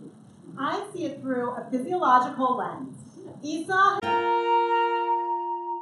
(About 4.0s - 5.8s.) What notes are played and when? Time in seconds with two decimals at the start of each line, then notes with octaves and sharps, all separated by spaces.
4.03 F4 A#4 G5 A#5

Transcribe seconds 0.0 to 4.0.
here. I see it through a physiological lens. Esau